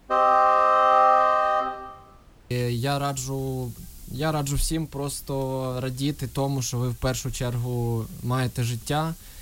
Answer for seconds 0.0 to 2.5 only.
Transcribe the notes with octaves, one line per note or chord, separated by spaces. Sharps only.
C4 G4 C5 D#5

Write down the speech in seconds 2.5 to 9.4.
я раджу. Я раджу всім просто радіти тому, що ви в першу чергу маєте життя,